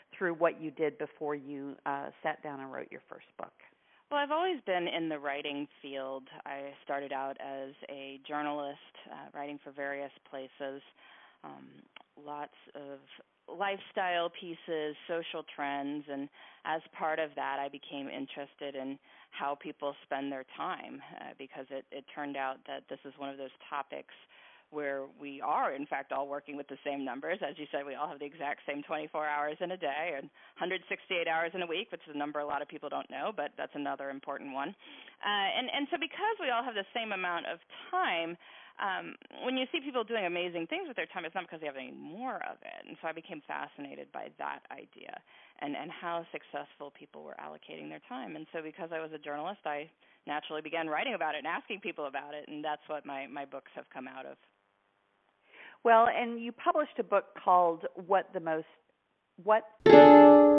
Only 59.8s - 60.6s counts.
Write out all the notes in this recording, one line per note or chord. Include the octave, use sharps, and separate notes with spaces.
D4 G#4 A4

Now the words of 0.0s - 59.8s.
through what you did before you uh, sat down and wrote your first book. Well, I've always been in the writing field. I started out as a journalist, uh, writing for various places, um, lots of lifestyle pieces, social trends, and as part of that, I became interested in how people spend their time uh, because it, it turned out that this is one of those topics where we are in fact all working with the same numbers. As you said we all have the exact same 24 hours in a day and 168 hours in a week which is a number a lot of people don't know but that's another important one. Uh, and and so because we all have the same amount of time um, when you see people doing amazing things with their time, it's not because they have any more of it. And so I became fascinated by that idea and, and how successful people were allocating their time. And so because I was a journalist, I naturally began writing about it and asking people about it, and that's what my, my books have come out of. Well, and you published a book called What the Most what